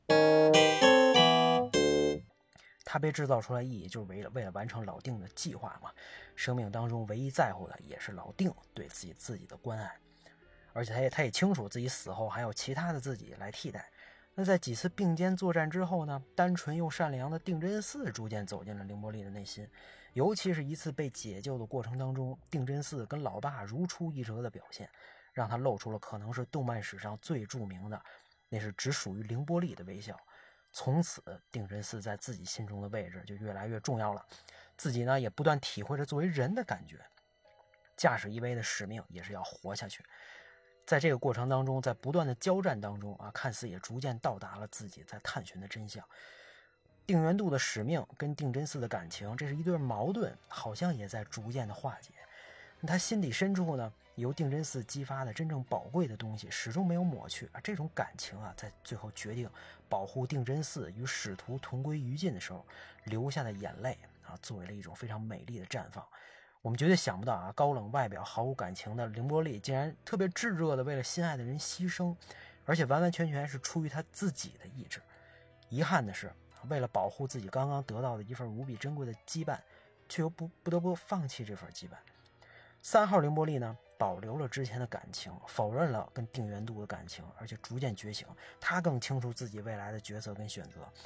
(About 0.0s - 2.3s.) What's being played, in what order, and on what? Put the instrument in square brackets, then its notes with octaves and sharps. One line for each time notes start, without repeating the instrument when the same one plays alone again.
[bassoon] D#3 [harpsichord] C#4
[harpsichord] G4 B4 C5
[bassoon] C4 [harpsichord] A4 C#5
[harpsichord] E3 B5 D6 [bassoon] B3
[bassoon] D2 [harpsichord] C5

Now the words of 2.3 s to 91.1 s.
他被制造出来意义就是为了为了完成老定的计划嘛。生命当中唯一在乎的也是老定对自己自己的关爱，而且他也他也清楚自己死后还有其他的自己来替代。那在几次并肩作战之后呢？单纯又善良的定真寺逐渐走进了凌波丽的内心，尤其是一次被解救的过程当中，定真寺跟老爸如出一辙的表现，让他露出了可能是动漫史上最著名的，那是只属于凌波丽的微笑。从此，定真寺在自己心中的位置就越来越重要了。自己呢，也不断体会着作为人的感觉。驾驶一威的使命也是要活下去。在这个过程当中，在不断的交战当中啊，看似也逐渐到达了自己在探寻的真相。定元度的使命跟定真寺的感情，这是一对矛盾，好像也在逐渐的化解。他心底深处呢，由定真寺激发的真正宝贵的东西，始终没有抹去啊。这种感情啊，在最后决定保护定真寺与使徒同归于尽的时候，流下的眼泪啊，作为了一种非常美丽的绽放。我们绝对想不到啊，高冷外表、毫无感情的凌波丽，竟然特别炙热的为了心爱的人牺牲，而且完完全全是出于他自己的意志。遗憾的是，为了保护自己刚刚得到的一份无比珍贵的羁绊，却又不不得不放弃这份羁绊。三号凌波丽呢，保留了之前的感情，否认了跟定元度的感情，而且逐渐觉醒。他更清楚自己未来的角色跟选择，